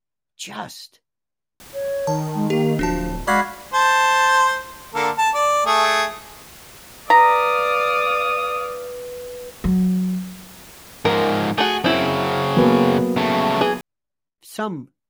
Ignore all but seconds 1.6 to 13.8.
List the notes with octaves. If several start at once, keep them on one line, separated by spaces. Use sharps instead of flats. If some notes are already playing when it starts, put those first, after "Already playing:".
C#5
D#3 A5
G#3
A#3 G4
D1 F3 D4 F#4 A5
G#3 F#4 D5 F5 B5 D6 G#6
C5 A5
D3 A#3 A4
A5
D5
A3 G#4
B4 D5 F5 A#5 D#6
F#3
G#2 F3 A#4
A3 F#4 G#4
F#2 C#3 C4 E4
F#3 A#3 B3
C#3 A3
E3 G#4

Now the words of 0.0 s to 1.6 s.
just